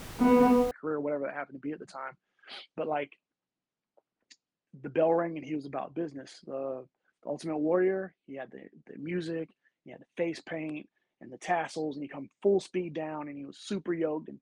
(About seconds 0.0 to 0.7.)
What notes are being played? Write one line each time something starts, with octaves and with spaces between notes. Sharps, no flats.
B3